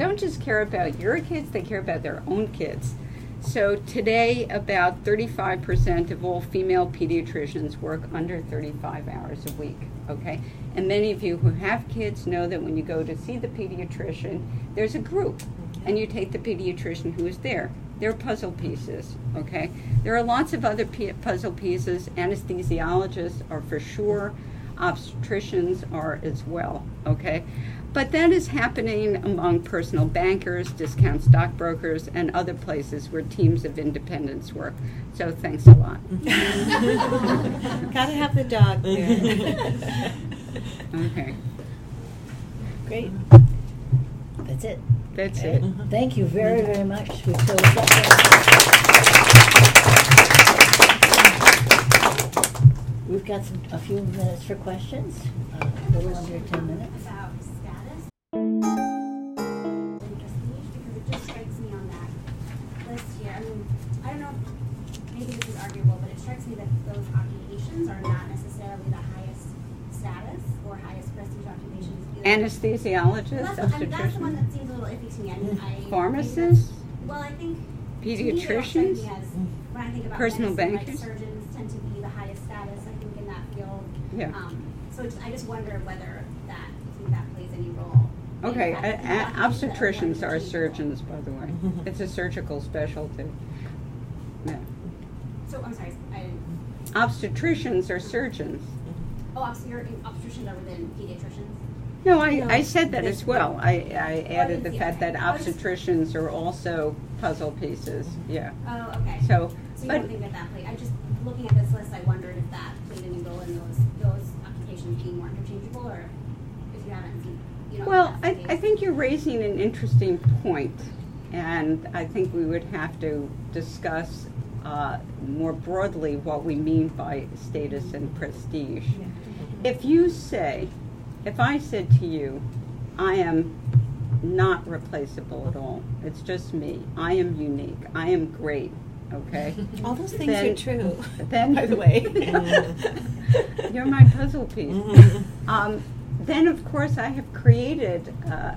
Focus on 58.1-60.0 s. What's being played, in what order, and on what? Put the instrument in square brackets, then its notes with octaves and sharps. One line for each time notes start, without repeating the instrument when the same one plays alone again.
[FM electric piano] A3 E4
[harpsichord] D#4 G#4 G5
[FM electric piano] C#4 [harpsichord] G5
[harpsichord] C#2 A#4 B5
[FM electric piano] E4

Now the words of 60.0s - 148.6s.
and prestige because it just strikes me on that list here. I mean, I don't know, maybe this is arguable, but it strikes me that those occupations are not necessarily the highest status or highest prestige occupations. either. Anesthesiologist, Well, that's, and that's the one that seems a little iffy to me. I mean, I. pharmacist, Well, I think. to me, they don't strike pediatricians. me as- When I think about Personal medicine, like bankers. surgeons tend to be the highest status, I think, in that field. Yeah. Um, so it's, I just wonder whether Okay, a- a- obstetricians are surgeons, by the way. It's a surgical specialty. Yeah. So, I'm sorry, I Obstetricians are surgeons. oh, obst- your obstetricians are within pediatricians? No, I, No, I said that as well. I, I oh, added the fact that obstetricians are also puzzle pieces, yeah. Oh, okay. So, So you but- don't think that that played, I just, looking at this list, I wondered if that played any role in those, those occupations being more interchangeable, or if you haven't seen, you know. if Well, I, I think you're raising an interesting point, and I think we would have to discuss uh, more broadly what we mean by status and prestige. If you say, if I said to you, I am not replaceable at all, it's just me, I am unique, I am great, okay? All those things Then- are true. Then, by the way. you're my puzzle piece. Um, then, of course, I have created uh,